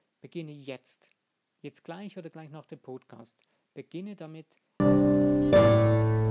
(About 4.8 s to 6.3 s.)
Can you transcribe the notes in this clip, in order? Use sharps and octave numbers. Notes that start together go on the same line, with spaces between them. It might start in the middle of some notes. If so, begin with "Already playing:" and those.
Already playing: C3 G3 D4 D5
A2 A3 E4 D5